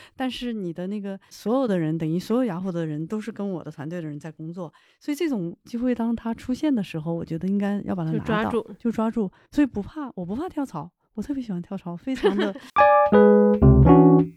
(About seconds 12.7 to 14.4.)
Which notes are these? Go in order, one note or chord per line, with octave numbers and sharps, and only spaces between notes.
D5 G#5 D6
G#3 G#4 B4
C#2 C3
E3 C#4 D4 F#4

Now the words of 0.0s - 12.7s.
但是你的那个所有的人，等于所有雅虎的人都是跟我的团队的人在工作，所以这种机会当它出现的时候，我觉得应该要把它拿到，抓住。就抓住。所以不怕，我不怕跳槽，我特别喜欢跳槽，非常的